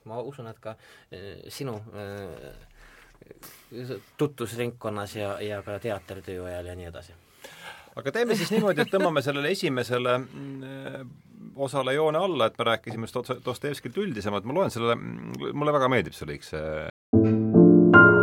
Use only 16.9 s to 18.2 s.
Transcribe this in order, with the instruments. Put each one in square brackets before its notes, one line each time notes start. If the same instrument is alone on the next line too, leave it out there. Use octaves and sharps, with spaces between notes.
[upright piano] A2
F3 A3 D4 F4
A2 C6 F6